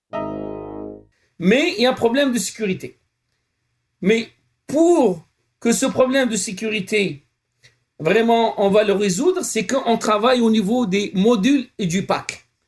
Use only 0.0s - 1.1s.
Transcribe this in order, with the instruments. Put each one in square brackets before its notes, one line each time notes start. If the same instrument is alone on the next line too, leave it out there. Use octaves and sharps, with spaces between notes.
[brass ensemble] G#1 [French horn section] G#2 [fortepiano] D#5 E5 A#5